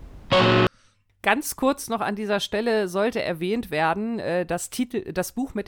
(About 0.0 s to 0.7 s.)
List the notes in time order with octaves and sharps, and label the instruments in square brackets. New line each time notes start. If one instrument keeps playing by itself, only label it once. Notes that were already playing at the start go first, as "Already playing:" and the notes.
[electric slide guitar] A#2 F#3 C#5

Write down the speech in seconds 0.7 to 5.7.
Ganz kurz noch an dieser Stelle sollte erwähnt werden, äh, das, Titel, das Buch mit